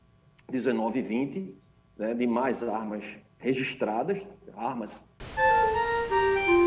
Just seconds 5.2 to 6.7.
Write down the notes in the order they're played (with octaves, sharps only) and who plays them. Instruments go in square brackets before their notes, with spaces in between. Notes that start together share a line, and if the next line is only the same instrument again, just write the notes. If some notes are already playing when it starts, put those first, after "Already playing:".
[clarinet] C5 [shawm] A5
[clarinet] A#4
A4
[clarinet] A#4 [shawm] A#5
[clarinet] G4 [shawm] A#5
[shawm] G5
[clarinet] F4